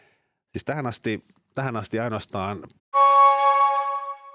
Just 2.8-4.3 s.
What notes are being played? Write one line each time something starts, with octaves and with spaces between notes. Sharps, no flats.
C#5 G#5 C#6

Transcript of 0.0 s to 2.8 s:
Siis tähän asti, tähän asti ainoastaan